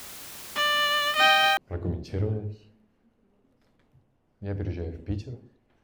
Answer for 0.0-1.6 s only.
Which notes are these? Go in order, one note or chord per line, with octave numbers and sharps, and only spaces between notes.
D5
D#5 G5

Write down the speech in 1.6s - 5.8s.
Аргументированно. Я переезжаю в Питер.